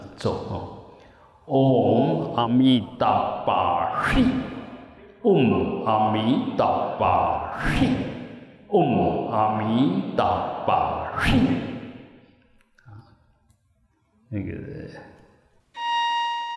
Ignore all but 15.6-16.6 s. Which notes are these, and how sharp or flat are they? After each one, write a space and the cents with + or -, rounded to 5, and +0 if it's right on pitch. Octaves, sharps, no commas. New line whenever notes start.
A#5 +15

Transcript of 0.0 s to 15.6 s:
咒哦：唵阿弥达巴嘿，唵阿弥达巴嘿，唵阿弥达巴嘿。啊，那个。